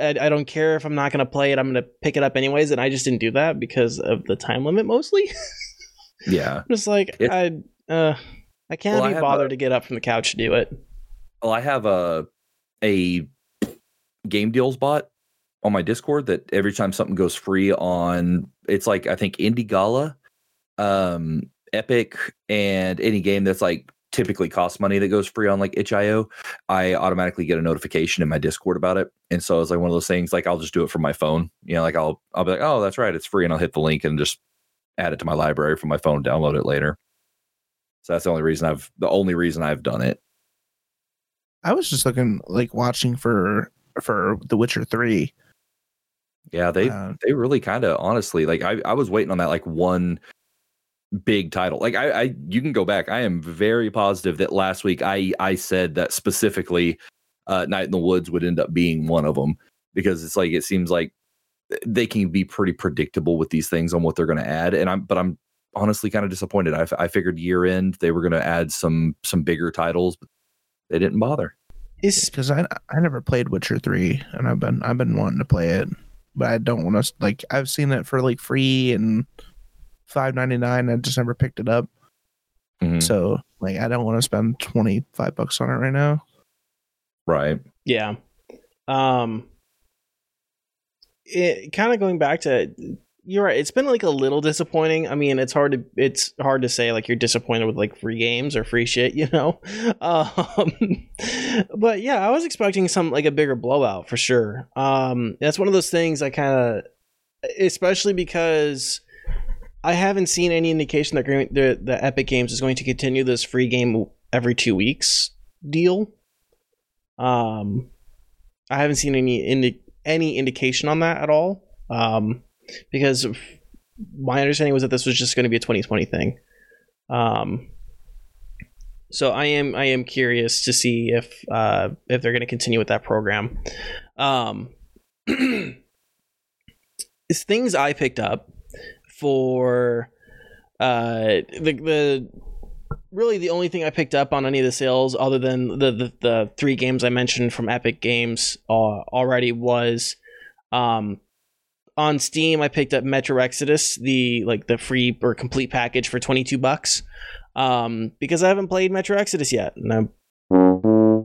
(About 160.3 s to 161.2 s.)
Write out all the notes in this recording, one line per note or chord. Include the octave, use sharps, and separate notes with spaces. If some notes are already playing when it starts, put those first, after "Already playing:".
F#2
A2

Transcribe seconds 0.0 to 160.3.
I, I don't care if I'm not going to play it. I'm going to pick it up anyways, and I just didn't do that because of the time limit mostly. Yeah. I'm just like It's- I uh I can't Well, be bothered a- to get up from the couch to do it. Well, I have a a game deals bot on my Discord that every time something goes free on it's like I think Indie Gala, um, Epic, and any game that's like typically costs money that goes free on like itch.io, I automatically get a notification in my Discord about it. And so it's like one of those things like I'll just do it from my phone. You know, like I'll I'll be like, oh, that's right, it's free, and I'll hit the link and just add it to my library from my phone, download it later. So that's the only reason I've the only reason I've done it. I was just looking like watching for for The Witcher Three. Yeah, they Uh, they really kind of honestly like I, I was waiting on that like one big title. Like I, I you can go back. I am very positive that last week i i said that specifically uh night in the woods would end up being one of them because it's like it seems like they can be pretty predictable with these things on what they're going to add and i'm but i'm honestly kind of disappointed. I, f- I figured year end they were going to add some some bigger titles but they didn't bother Is because I I never played Witcher Three, and I've been I've been wanting to play it, but I don't want to like I've seen it for like free and five ninety nine. I just never picked it up, Mhm. so like I don't want to spend twenty five bucks on it right now. right yeah. Um it kind of going back to you're right, it's been like a little disappointing. I mean, it's hard to it's hard to say like you're disappointed with like free games or free shit, you know. Um but yeah, I was expecting some like a bigger blowout for sure. Um that's one of those things I kind of especially because I haven't seen any indication that the the Epic Games is going to continue this free game every 2 weeks deal. Um I haven't seen any indi- any indication on that at all. Um because my understanding was that this was just going to be a 2020 thing. Um so I am I am curious to see if uh if they're going to continue with that program. Um is things I picked up for uh the the really the only thing I picked up on any of the sales other than the the, the three games I mentioned from Epic Games uh, already was um on Steam I picked up Metro Exodus the like the free or complete package for 22 bucks um because I haven't played Metro Exodus yet and I